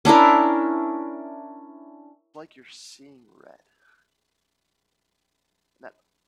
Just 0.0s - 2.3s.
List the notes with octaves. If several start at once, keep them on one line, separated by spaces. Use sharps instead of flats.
C#4 D4 E4 A#4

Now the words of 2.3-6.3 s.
like you're seeing red? And that